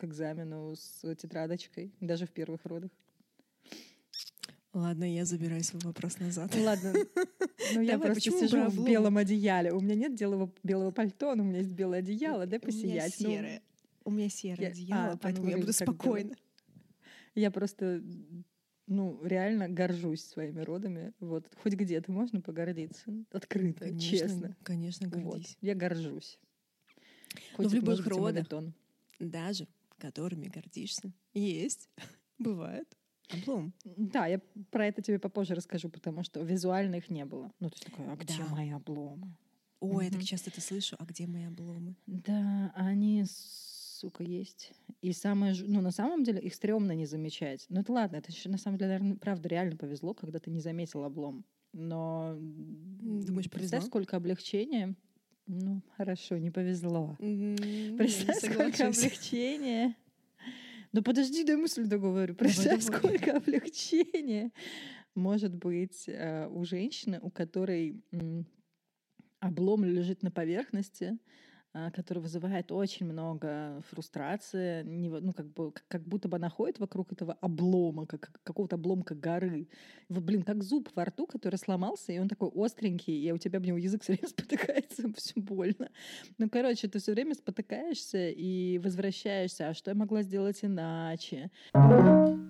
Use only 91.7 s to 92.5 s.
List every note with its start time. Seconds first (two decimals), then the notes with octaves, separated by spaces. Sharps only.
91.75 C#3
91.82 A3
91.90 B3
91.98 F#3
92.06 D#4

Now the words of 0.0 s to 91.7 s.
к экзамену с тетрадочкой, даже в первых родах. Ладно, я забираю свой вопрос назад. Ладно, ну я Давай, просто почему сижу в белом одеяле. У меня нет белого, белого пальто, но у меня есть белое одеяло, дай У меня посиять. Ну, серое. У меня серое я- одеяло, а, поэтому я буду спокойна. Я просто, ну, реально горжусь своими родами. Вот хоть где-то можно погордиться. Открыто, Конечно, честно. Конечно, Вот. гордись. Я горжусь. Но в Хоть, любых может быть, и родах. мавитон. Даже которыми гордишься. Есть. Бывает. Облом. Да, я про это тебе попозже расскажу, потому что визуально их не было. Ну, то есть такое, а где Да. мои обломы? Ой, я так часто это слышу. А где мои обломы? Да, они, сука, есть. И самое, ну, на самом деле, их стрёмно не замечать. Ну, это ладно, это еще, на самом деле, наверное, правда, реально повезло, когда ты не заметил облом. Но Думаешь, представь, повезло? сколько облегчения. Ну, хорошо, не повезло. Я Представь, сколько облегчения. Ну подожди, дай мысль договорю. Представь, давай. сколько облегчения может быть э, у женщины, у которой облом лежит на поверхности, который вызывает очень много фрустрации, ну, как, бы, как- как будто бы она ходит вокруг этого облома, как какого-то обломка горы. Вот, блин, как зуб во рту, который сломался, и он такой остренький, и у тебя об него язык все время спотыкается, все больно. Ну, короче, ты все время спотыкаешься и возвращаешься. А что я могла сделать иначе?